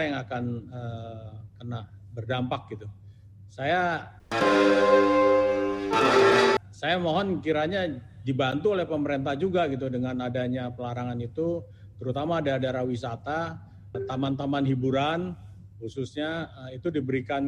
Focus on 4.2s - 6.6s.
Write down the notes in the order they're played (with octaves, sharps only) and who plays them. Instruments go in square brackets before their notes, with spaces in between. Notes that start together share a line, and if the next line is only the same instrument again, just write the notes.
[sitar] A2
[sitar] G2 [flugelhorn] C5
[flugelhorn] C5
[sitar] A2 [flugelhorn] A4
[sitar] C3
A#2
A2
A#2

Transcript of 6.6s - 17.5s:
saya mohon kiranya dibantu oleh pemerintah juga gitu dengan adanya pelarangan itu, terutama daerah-daerah wisata, taman-taman hiburan khususnya uh, itu diberikan